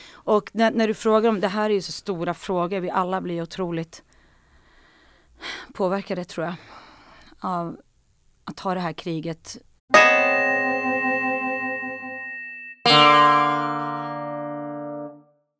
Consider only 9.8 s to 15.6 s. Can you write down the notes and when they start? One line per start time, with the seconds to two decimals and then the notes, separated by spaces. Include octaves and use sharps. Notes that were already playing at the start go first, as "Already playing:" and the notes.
9.94 B3 C4 G#4 C#5 D#5 A#6 E7
12.86 D3 A#3